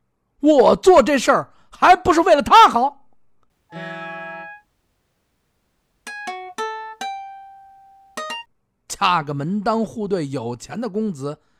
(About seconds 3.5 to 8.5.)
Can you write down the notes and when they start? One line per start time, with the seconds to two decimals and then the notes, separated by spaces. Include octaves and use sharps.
3.72 E3 F#3 E5 G#5
6.07 G#5
6.27 F#4
6.58 A4
7.01 G5
8.17 D#5
8.30 A#5